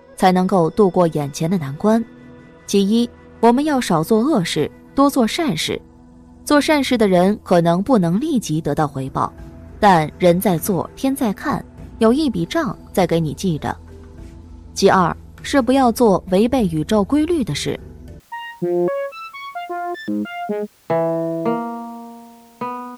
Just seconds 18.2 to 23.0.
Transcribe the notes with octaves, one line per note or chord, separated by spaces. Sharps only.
A#5
F3
C#5
E6
C#6
F5
F4
A6
G#2
F5
G#3
E3
A#3
B3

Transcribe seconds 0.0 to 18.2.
才能够度过眼前的难关。其一，我们要少做恶事，多做善事。做善事的人可能不能立即得到回报，但人在做，天在看，有一笔账在给你记着。其二是不要做违背宇宙规律的事。